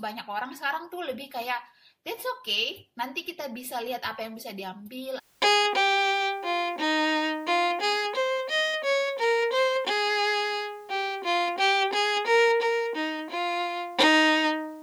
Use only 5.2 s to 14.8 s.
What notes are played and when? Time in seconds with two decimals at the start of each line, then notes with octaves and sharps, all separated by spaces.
5.41 G#4
5.75 G4
6.44 F4
6.78 D#4
7.47 F4
7.81 G#4
8.15 C5
8.50 D#5
8.84 C#5
9.19 A#4
9.52 C5
9.87 G#4
10.90 G4
11.24 F4
11.58 G4
11.93 G#4
12.27 A#4
12.62 A#4
12.95 D#4
13.30 F4
13.98 D#4